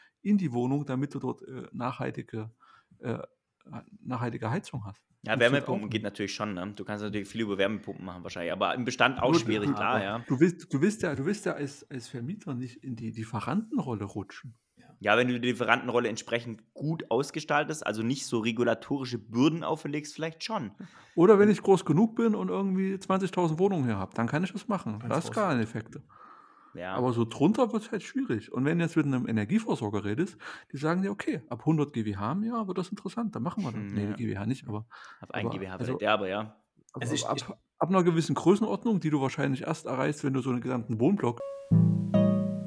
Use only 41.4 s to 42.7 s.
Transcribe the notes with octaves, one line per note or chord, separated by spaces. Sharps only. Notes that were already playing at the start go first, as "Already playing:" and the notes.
Already playing: C#5
A2 E3 G3
A2 E3 G3 C#5 D#5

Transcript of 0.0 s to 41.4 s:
in die Wohnung, damit du dort äh, nachhaltige, äh, nachhaltige Heizung hast. Ja, du Wärmepumpen geht natürlich schon, ne? Du kannst natürlich viel über Wärmepumpen machen wahrscheinlich, aber im Bestand auch Nur, schwierig, klar, ja. Du willst, du willst ja, du willst ja als, als Vermieter nicht in die Lieferantenrolle rutschen. Ja, wenn du die Lieferantenrolle entsprechend gut ausgestaltest, also nicht so regulatorische Bürden auferlegst, vielleicht schon. Oder wenn ich groß genug bin und irgendwie 20.000 Wohnungen hier habe, dann kann ich das machen. Als Da ist Haus. Skaleneffekte. Ja. Aber so drunter wird es halt schwierig. Und wenn du jetzt mit einem Energieversorger redest, die sagen dir, okay, ab 100 GWH im Jahr wird das interessant, dann machen wir das. Hm, nee, ja. GWH nicht, aber Ab 1 aber- GWH also- vielleicht, ja, aber ja. ab, Also ich- ab, ab einer gewissen Größenordnung, die du wahrscheinlich erst erreichst, wenn du so einen gesamten Wohnblock